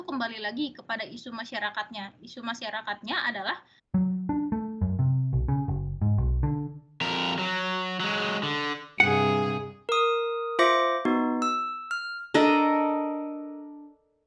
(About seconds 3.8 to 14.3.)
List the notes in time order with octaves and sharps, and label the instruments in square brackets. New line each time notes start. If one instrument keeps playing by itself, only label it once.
[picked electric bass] F#3
D4
A3
F#2
C3
B1
C#3
F#1
G#2
B1
D3
[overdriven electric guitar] F2 A#4
F#3
F#3 G#3
D3
[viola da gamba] G2 C3 G#4 [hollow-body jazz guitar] F#5
[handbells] A#4 D#6
F4 C5 E5 D6 A#6 C#7
B3 D#4 F#4
E6
F6
[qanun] D4 A4 A#4 D#5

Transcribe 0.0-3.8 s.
kembali lagi kepada isu masyarakatnya. Isu masyarakatnya adalah